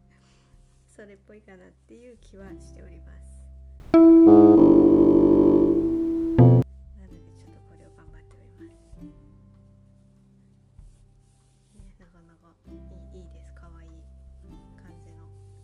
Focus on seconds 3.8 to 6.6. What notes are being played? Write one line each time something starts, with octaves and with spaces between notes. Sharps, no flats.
E4
G#2
G1
F2 B2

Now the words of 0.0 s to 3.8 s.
それっぽいかなっていう気はしております。